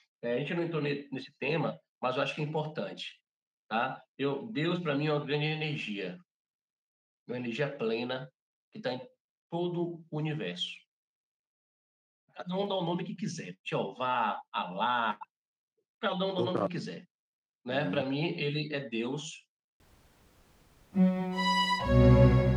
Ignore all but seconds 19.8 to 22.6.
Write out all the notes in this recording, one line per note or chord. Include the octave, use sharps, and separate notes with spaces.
F#3
B5
C2 B2 C#5